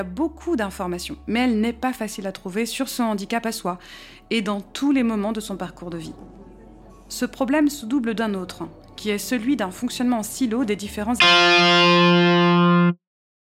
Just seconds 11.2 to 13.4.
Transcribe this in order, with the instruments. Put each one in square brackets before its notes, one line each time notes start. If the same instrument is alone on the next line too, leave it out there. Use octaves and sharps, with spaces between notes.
[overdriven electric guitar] F3 F4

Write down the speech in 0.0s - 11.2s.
beaucoup d'informations, mais elle n'est pas facile à trouver sur son handicap à soi et dans tous les moments de son parcours de vie. Ce problème se double d'un autre, qui est celui d'un fonctionnement en silo des différents